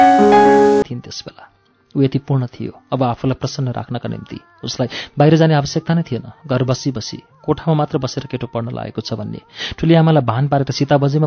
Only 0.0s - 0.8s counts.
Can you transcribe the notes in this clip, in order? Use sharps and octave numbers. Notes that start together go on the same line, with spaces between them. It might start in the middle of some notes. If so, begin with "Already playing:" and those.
Already playing: C#4 F#5
G#3
G#5
C#4